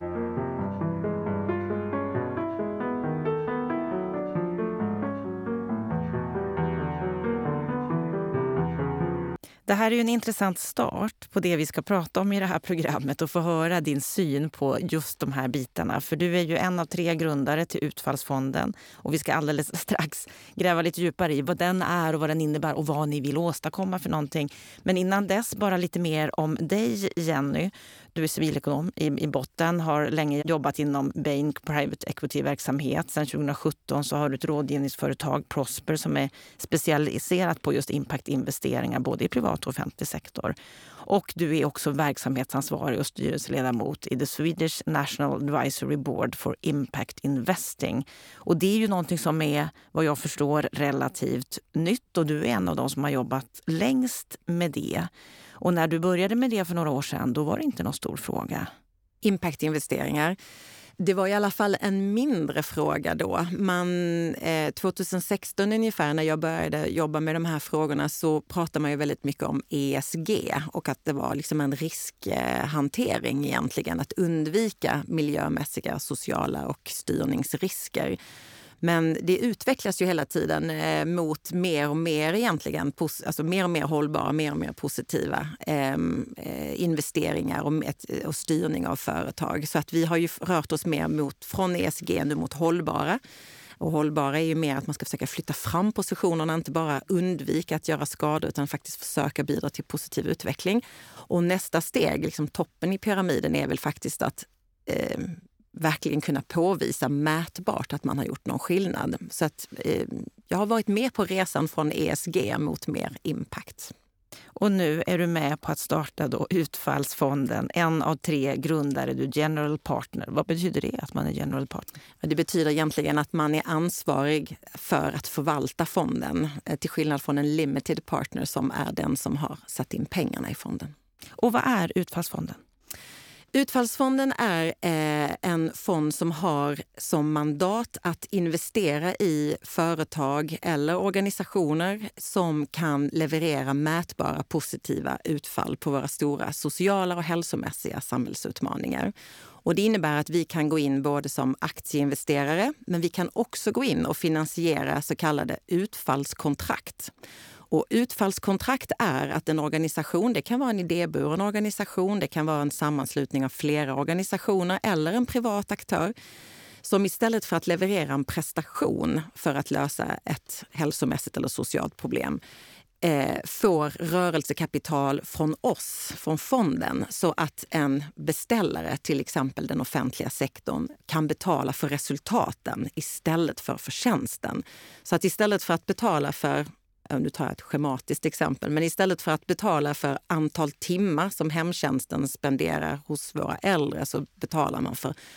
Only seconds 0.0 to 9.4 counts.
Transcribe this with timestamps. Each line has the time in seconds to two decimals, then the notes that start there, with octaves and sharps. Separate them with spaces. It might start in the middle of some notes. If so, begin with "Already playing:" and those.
Already playing: F2 F3 D#4
0.15 A#3
0.37 C3
0.59 G2
0.81 E3
1.04 G#3
1.26 G2
1.49 F4
1.70 G#3
1.93 C#4
2.15 B2
2.37 E4
2.59 G#3
2.80 B3
3.03 D#3
3.25 A4
3.48 B3
3.70 E4
3.91 F#3
4.14 D4
4.35 F3
4.58 A3
4.80 G#2
5.02 C#4
5.24 F#3
5.46 A#3
5.69 A2
5.90 E2
6.13 B2
6.35 G3
6.57 E2
6.79 D3
7.01 F#3
7.24 A#3
7.45 D3
7.69 B3
7.90 E3
8.13 G3
8.34 C3
8.56 E2
8.79 C#3
9.00 F3